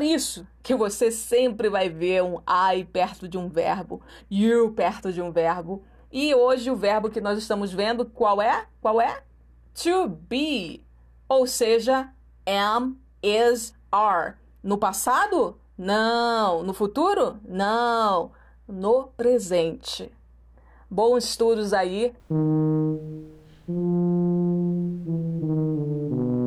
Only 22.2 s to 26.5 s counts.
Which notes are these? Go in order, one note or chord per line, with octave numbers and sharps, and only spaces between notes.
D#3
F3
E3
D#3
D3
B2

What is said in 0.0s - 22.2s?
isso que você sempre vai ver um I perto de um verbo, you perto de um verbo. E hoje o verbo que nós estamos vendo, qual é? Qual é? To be. Ou seja, am, is, are. No passado? Não. No futuro? Não. No presente. Bons estudos aí.